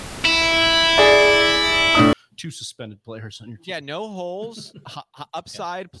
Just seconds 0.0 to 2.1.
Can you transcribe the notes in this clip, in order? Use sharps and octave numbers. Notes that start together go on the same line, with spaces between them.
E4
G#4 D5
A2 D4 D#6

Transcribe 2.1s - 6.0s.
two suspended players on your team. Yeah, no holes, h- upside yeah.